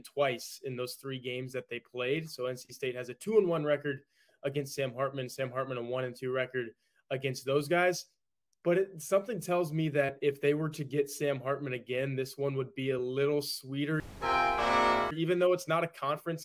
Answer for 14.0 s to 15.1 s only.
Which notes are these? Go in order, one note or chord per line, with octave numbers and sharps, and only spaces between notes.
C3 F4 A#4 E5 G5 G#5
G#3 A#3 C4 D4 E4 F#4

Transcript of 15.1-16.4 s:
even though it's not a conference